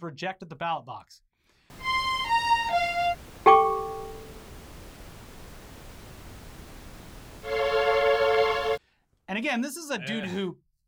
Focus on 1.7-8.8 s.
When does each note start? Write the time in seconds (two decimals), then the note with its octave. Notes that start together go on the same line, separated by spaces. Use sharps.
1.84 C6
2.29 A#5
2.73 F5
3.46 G4 A4 G5 C#6 D6
7.41 A4 C#5 F5 C6